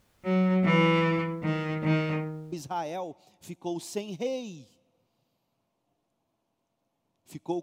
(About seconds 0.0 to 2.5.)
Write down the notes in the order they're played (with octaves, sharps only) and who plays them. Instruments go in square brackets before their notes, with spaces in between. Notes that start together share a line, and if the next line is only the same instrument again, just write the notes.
[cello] F#3
E3
D#3
D#3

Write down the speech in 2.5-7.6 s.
Israel ficou sem rei. Ficou